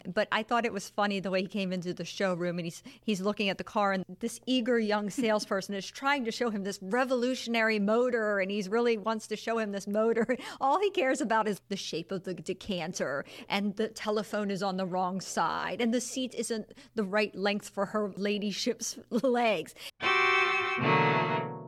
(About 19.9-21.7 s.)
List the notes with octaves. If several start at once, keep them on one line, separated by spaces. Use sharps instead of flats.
F#4 G4 G5 C6 E6 A6
B2 D3 E3 F#3 A3 A#3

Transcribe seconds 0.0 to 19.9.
But I thought it was funny the way he came into the showroom and he's he's looking at the car, and this eager young salesperson is trying to show him this revolutionary motor, and he's really wants to show him this motor. All he cares about is the shape of the decanter, and the telephone is on the wrong side, and the seat isn't the right length for her ladyship's legs.